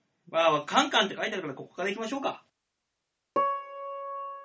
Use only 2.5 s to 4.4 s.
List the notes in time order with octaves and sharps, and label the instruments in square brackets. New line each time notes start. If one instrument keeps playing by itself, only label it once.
[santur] C#5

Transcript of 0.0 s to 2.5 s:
まあ、カンカンって書いてあるからここから行きましょうか。